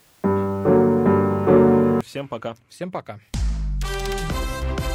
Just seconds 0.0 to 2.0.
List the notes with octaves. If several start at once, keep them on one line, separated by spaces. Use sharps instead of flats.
G2
D3 F#3 A#3
G2
D3 F#3 A#3